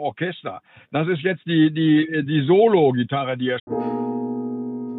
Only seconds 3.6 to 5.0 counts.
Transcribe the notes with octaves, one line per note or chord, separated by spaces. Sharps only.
B2 A#3 D#4 G#4